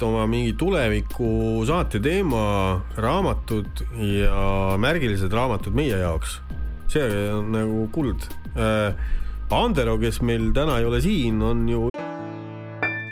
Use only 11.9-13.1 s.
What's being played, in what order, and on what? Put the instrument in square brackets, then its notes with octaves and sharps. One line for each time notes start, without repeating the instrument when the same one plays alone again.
[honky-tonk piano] E3 D4
[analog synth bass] A2
[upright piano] A6 D7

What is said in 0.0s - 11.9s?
oma mingi tuleviku saate teema, raamatud ja märgilised raamatud meie jaoks. see on nagu kuld äh,. Andero, kes meil täna ei ole siin, on ju